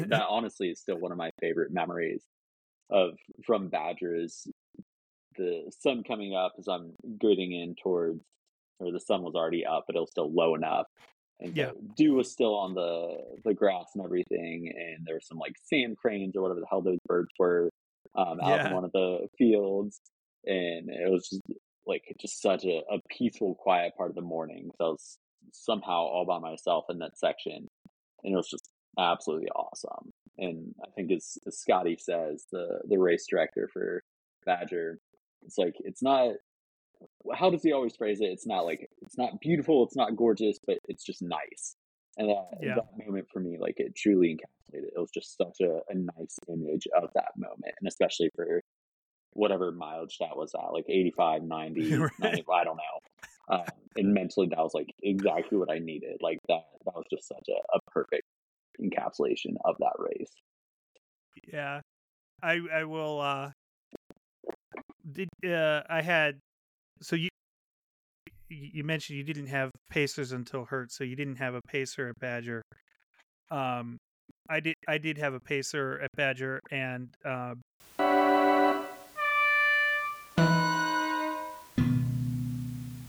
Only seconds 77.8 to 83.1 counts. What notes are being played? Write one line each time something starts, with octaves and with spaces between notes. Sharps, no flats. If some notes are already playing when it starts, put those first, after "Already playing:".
D4 G4 C#5 E5 F#5 B5
D5
E3 D#4 C5 B5 F#6
C#2 B2 D#3 B3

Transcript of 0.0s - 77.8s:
That honestly is still one of my favorite memories of from Badgers. the sun coming up as I'm getting in towards or the sun was already up, but it was still low enough. And Yeah. dew was still on the the grass and everything, and there were some like sand cranes or whatever the hell those birds were um, out in one of the fields, and it was just like just such a, a peaceful, quiet part of the morning. So I was somehow all by myself in that section, and it was just absolutely awesome. And I think as, as Scotty says, the the race director for Badger, it's like it's not how does he always phrase it? It's not like it's not beautiful, it's not gorgeous, but it's just nice. And that, Yeah. that moment for me, like it truly encapsulated. It was just such a, a nice image of that moment, and especially for whatever mileage that was at, like 85, 90, Right. 90 I don't know. Um, and mentally, that was like exactly what I needed. Like that, that was just such a, a perfect encapsulation of that race. Yeah. I I will uh did uh I had so you you mentioned you didn't have pacers until HURT, so you didn't have a pacer at Badger. Um I did I did have a pacer at Badger and uh